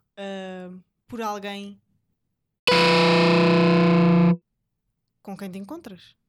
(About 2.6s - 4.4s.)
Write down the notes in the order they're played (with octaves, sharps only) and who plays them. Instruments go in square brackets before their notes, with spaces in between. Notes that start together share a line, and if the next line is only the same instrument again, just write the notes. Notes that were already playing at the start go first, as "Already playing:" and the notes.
[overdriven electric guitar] F3 B4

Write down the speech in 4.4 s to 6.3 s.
com quem te encontras?